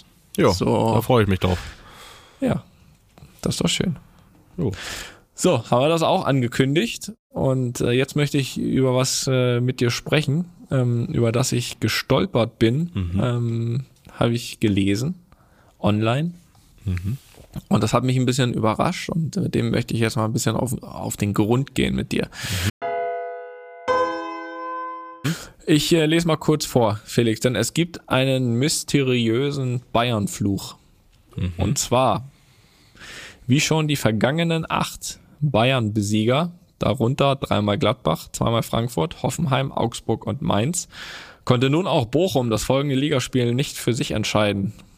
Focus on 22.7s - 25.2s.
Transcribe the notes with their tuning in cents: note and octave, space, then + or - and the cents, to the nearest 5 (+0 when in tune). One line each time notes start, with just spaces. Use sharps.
G#4 +10 B4 +0 F5 -35
E4 +0 G#4 +0 C5 -45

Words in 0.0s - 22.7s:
Ja, So. da freue ich mich drauf. Ja, das ist doch schön. Jo. So, haben wir das auch angekündigt. Und äh, jetzt möchte ich über was äh, mit dir sprechen, ähm, über das ich gestolpert bin, ähm, habe ich gelesen, online. Und das hat mich ein bisschen überrascht und äh, dem möchte ich jetzt mal ein bisschen auf, auf den Grund gehen mit dir.